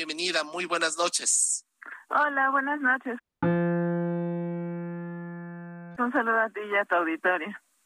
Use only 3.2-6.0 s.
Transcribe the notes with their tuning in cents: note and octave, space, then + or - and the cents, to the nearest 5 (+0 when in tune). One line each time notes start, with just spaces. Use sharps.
F3 -25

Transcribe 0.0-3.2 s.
Bienvenida. Muy buenas noches. Hola, buenas noches.